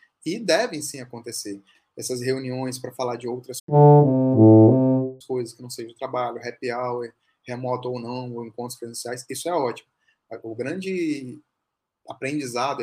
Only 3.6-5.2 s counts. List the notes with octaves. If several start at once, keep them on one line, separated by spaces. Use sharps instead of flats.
D3
C3
A2
C3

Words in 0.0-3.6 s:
e devem sim acontecer essas reuniões para falar de outras